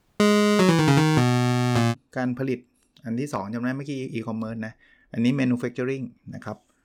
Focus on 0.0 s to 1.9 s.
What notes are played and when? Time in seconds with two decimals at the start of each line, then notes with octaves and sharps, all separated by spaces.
0.20 G#3
0.59 F#3
0.69 E3
0.79 D#3
0.88 C#3
0.98 D#3
1.17 B2
1.76 A#2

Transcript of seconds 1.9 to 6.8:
การผลิต อันที่ 2จำได้เมื่อกี้ e-commerce นะ อันนี้ manufacturing นะครับ